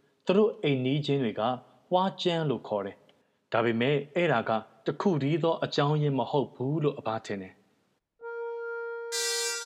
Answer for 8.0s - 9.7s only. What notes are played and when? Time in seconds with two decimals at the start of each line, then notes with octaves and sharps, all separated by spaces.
8.22 A#4
9.13 G4